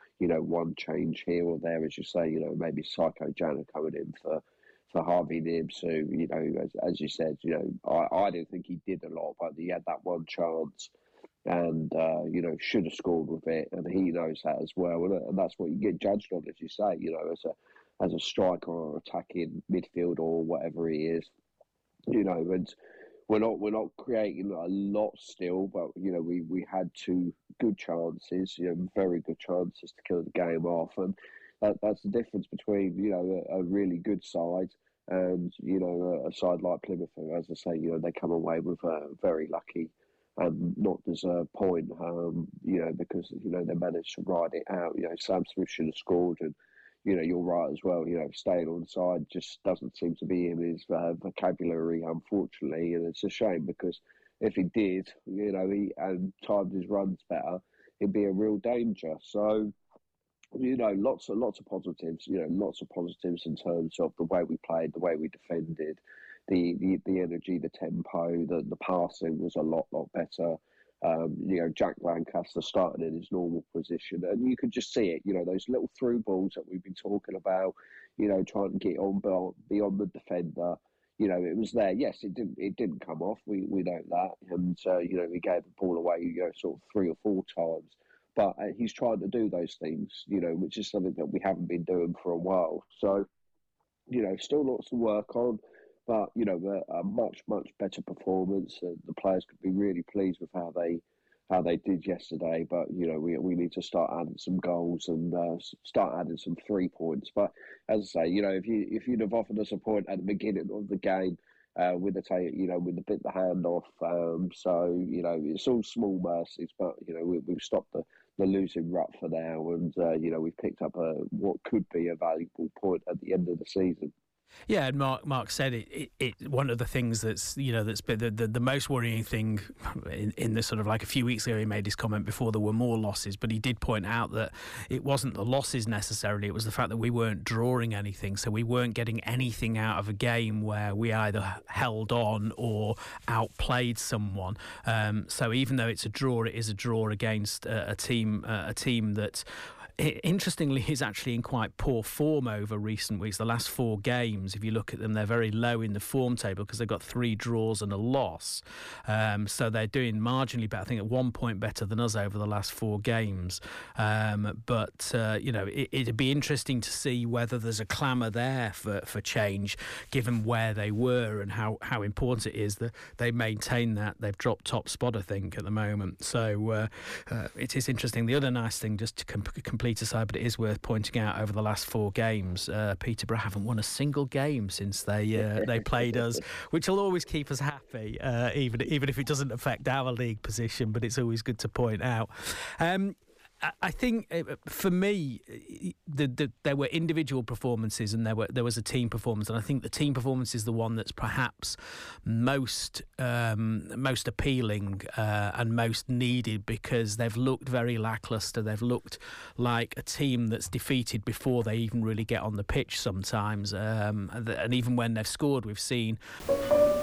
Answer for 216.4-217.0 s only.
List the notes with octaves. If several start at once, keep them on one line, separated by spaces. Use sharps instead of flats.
C#5
D5